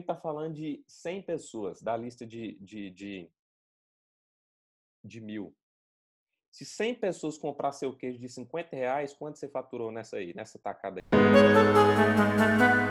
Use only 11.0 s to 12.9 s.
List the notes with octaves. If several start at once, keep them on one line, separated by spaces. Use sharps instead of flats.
G#2 G#3 B3
C#5
A4
G#4
A3
G#3
A3
B3